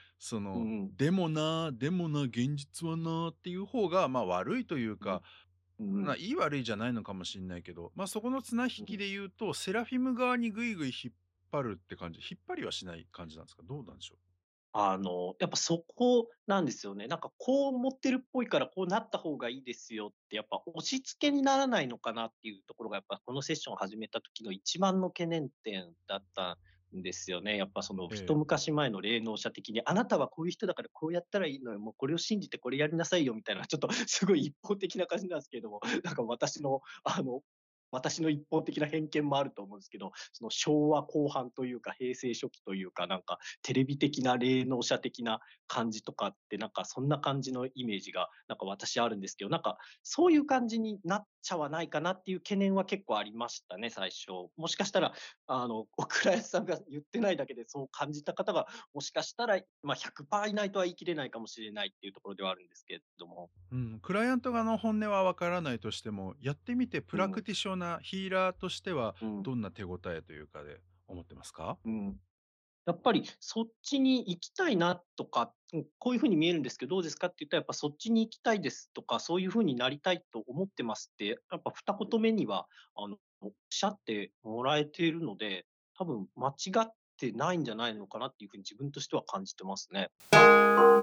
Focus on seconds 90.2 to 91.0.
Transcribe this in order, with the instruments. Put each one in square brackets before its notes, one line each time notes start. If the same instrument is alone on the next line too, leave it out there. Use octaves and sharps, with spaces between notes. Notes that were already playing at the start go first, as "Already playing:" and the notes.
[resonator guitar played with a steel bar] G#3 [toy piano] C#4 F4 A#4 F5 C6
[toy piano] C#4 F4 A#4 F5 C6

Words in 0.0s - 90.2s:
その、うん、でもな、でもな、現実はなっていう方が、まあ、悪いといううん、か、うん、まあ、いい悪いじゃないのかもしれないけど、まあ、そこの綱引うん。きで言うと、セラフィム側にぐいぐい引っ張るって感じ、引っ張りはしない感じなんですか？どうなんでしょう？あの、やっぱそこなんですよね。なんかこう思ってるっぽいから、こうなった方がいいですよって、やっぱ押し付けにならないのかなっていうところが、やっぱこのセッションを始めた時の一番の懸念点だったんですよね。やっぱその一ええ。昔前の霊能者的に、あなたはこういう人だからこうやったらいいのよ、もうこれを信じてこれやりなさいよみたいな、ちょっとすごい一方的な感じなんですけれども、なんか私のあの、私の一方的な偏見もあると思うんですけど、その昭和後半というか、平成初期というか、なんかテレビ的な霊能者的な感じとかって、なんかそんな感じのイメージが、なんか私あるんですけど、なんかそういう感じになっちゃわないかなっていう懸念は結構ありましたね、最初。もしかしたら、あの、おクライアントさんが言ってないだけでそう感じた方が、もしかしたら、まあ、100%いないとは言い切れないかもしれないっていうところではあるんですけれども。うん、クライアント側の本音はわからないとしても、やってみてプ、ラクティションナー、ヒーラーとしてはうん、どんな手応えというかで思ってますか？うん。やっぱりそっちに行きたいなとか、うん、こういう風に見えるんですけど、どうですかって言ったら、やっぱそっちに行きたいですとか、そういう風になりたいと思ってますって、やっぱ二言目には、あの、おっしゃってもらえているので、多分間違ってないんじゃないのかなっていう風に自分としては感じてますね。